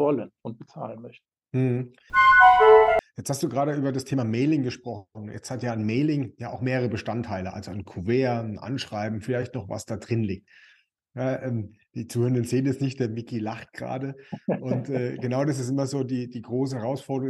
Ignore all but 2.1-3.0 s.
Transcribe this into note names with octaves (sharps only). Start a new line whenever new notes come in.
C6 F#6
F#5 B5
A4 E5
E5 F5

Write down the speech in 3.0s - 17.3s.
Jetzt hast du gerade über das Thema Mailing gesprochen. Jetzt hat ja ein Mailing ja auch mehrere Bestandteile, also ein Kuvert, ein Anschreiben, vielleicht noch was da drin liegt. Ja, ähm, die Zuhörenden sehen es nicht, der Mickey lacht gerade. Und äh, genau das ist immer so die, die große Herausforderung.